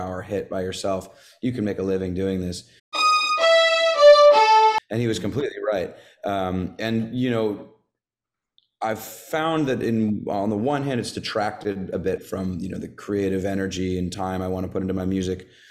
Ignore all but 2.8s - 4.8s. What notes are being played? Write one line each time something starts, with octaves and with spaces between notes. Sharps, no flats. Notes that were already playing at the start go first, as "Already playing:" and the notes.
D#6
E5
D5
A4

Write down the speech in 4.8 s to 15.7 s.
And he was completely right. Um, and, you know, I've found that in on the one hand, it's detracted a bit from you know the creative energy and time I want to put into my music,